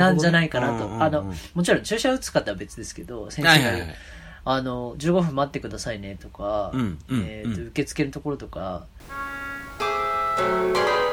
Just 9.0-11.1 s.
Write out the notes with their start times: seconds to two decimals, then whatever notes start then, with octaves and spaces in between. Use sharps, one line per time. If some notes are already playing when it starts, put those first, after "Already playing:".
9.10 C#4
9.80 G#4 C5 E5 D6
10.37 F#3 A3 C4
10.75 C#4 G#4 B4 D5 G5 C6
10.87 D#4 G#4 B5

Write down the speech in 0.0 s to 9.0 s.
なんじゃないかなと。うんうんうんあの、もちろん注射打つ方は別ですけど、先生がはいはいはい。あの、15分待ってくださいねとか、うんうんえっ、と、うん受付のところとか、